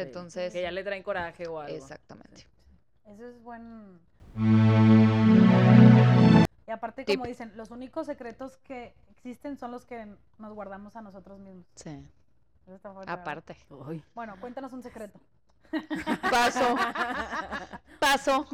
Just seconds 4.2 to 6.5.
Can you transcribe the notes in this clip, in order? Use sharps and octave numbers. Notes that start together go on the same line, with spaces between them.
A2 A3
B2 F#3 A3
F#2 E3 A3 A5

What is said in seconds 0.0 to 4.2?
Sí. Entonces, Que ya le traen coraje o algo. exactamente. Eso es buen...